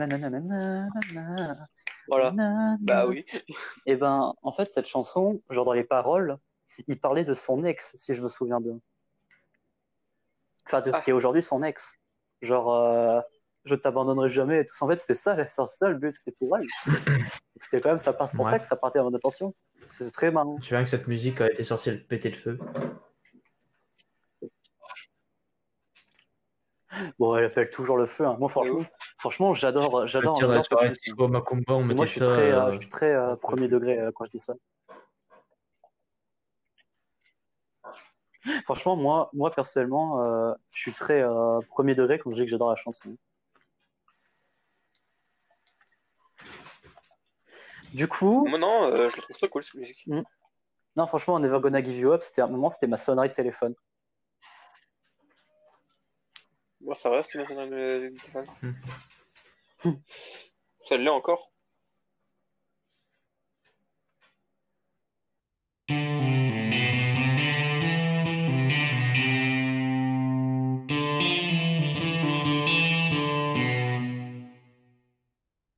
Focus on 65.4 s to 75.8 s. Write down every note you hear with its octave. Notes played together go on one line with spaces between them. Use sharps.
D3
C3
A2
B2
B2
C3
D3
E3
E3
C3
D3
B2
C3
D3
F3
E3
D3
D3
E3
D3
D3
E3
D3
B2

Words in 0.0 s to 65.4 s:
Na, na, na, na, na, na, Voilà. Bah oui. Et ben, en fait, cette chanson, genre dans les paroles, il parlait de son ex, si je me souviens bien. Enfin, de ce Ah. qui est aujourd'hui son ex. Genre, euh, je t'abandonnerai jamais et tout. En fait, c'était ça, c'est ça le but, c'était pour elle. C'était quand même, ça passe pour Ouais. ça que ça partait en attention. C'est très marrant. Je viens que cette musique a été elle péter le feu. Bon, elle appelle toujours le feu. hein. Moi, franchement, franchement, j'adore, j'adore, j'adore Moi, je suis ça. très, euh, euh, je suis très euh, premier degré euh, quand je dis ça. Franchement, moi, moi personnellement, euh, je suis très euh, premier degré quand je dis que j'adore la chanson. Du coup, non, euh, je la trouve très cool, cette musique. non, franchement, Never Gonna Give You Up, c'était un moment, c'était ma sonnerie de téléphone. Moi, ça reste une sonnerie de téléphone. Hmm. Ça l'est encore.